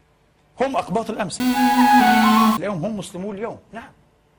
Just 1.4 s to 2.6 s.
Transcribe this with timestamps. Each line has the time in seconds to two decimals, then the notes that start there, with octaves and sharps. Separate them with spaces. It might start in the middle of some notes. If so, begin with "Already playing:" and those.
Already playing: B3
1.54 G#5
1.77 B5
1.81 G#5
2.00 A3 F#5
2.23 C6
2.37 C#6